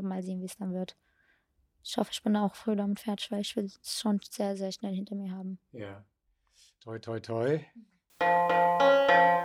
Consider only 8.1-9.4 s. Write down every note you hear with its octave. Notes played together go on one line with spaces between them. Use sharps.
F3
F3
C#4
F3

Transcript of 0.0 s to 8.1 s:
Mal sehen, wie es dann wird. Ich hoffe, ich bin auch früh damit fertig, weil ich will es schon sehr, sehr schnell hinter mir haben. Ja. Toi, toi, toi.